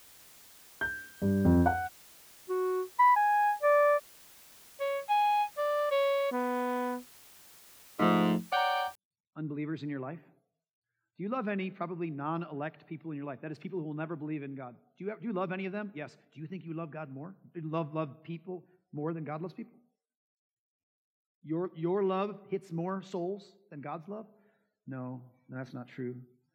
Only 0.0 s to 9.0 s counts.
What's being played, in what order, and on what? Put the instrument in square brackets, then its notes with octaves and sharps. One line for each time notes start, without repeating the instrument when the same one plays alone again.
[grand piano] G6
G2
F2
F#5
[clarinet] F#4
B5
G#5
D5
[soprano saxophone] C#5
G#5
D5
C#5
B3
[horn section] G#2 [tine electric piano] F3 A3 D#4
[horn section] C#5 D5 G5 [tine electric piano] F#5 A#5